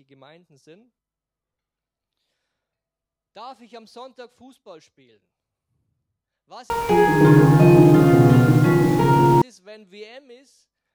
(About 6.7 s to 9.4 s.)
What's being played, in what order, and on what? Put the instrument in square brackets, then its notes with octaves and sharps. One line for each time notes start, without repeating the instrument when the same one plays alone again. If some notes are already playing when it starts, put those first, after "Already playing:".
Already playing: [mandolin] A#4
[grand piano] F3 [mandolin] G#4
[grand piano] D#3
D#3
[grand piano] C#3 [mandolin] F4
[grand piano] D#3
[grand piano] F3 [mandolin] D#5
[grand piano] D#3
[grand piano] C#3 [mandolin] F4
[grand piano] B2
[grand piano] B2 [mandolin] F4
[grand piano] D#3
[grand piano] F3 [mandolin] C#4
[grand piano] D#3
[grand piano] C#3 [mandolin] A#4
[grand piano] A#2